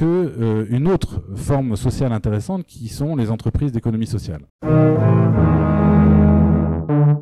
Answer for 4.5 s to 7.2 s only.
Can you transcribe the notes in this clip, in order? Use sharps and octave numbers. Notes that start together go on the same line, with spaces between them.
B1 D#3
A2 C3 E3
E2 D#3 G#3
D3